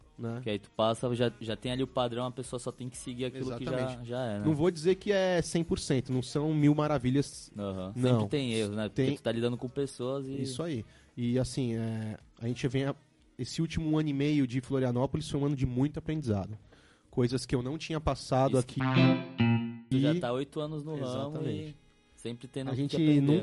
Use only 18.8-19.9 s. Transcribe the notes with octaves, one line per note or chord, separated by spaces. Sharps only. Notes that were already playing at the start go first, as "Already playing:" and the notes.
Already playing: C3
F3 C4 E4
A#2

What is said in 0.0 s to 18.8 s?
né? Que aí tu passa, já, já tem ali o padrão, a pessoa só tem que seguir aquilo que já, Exatamente. já é, né? Não vou dizer que é 100%, não são mil maravilhas Aham. Não. Sempre tem erros, né? Porque Tem- tu tá lidando com pessoas e... Isso aí. E assim, é, a gente vem. a- esse último ano e meio de Florianópolis foi um ano de muito aprendizado. Coisas que eu não tinha passado Isso aqui.